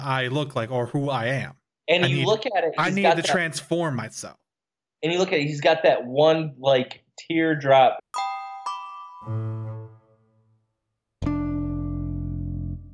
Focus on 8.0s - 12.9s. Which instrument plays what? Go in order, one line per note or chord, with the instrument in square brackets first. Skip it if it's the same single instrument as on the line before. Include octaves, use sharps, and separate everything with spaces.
[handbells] G5 B5 D#6
B5 D6
[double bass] A2
[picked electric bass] F1 D4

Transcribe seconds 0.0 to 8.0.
I look like or who I am. And I you need- look at it, I need to that- transform myself. and you look at it, he's got that one like teardrop